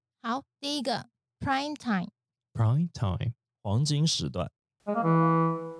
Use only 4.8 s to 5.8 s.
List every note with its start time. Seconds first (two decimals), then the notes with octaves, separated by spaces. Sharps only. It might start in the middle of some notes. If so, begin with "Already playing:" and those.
4.87 G#3
4.95 A#3
5.03 E3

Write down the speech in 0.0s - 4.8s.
好，第一个 prime time，Prime time, 黄金时段，